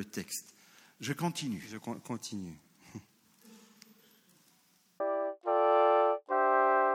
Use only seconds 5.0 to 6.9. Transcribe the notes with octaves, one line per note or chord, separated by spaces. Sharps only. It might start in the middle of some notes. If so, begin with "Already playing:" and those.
Already playing: E4 G4 D5
F4 A4 D5 G5
D4 G4 C5 E5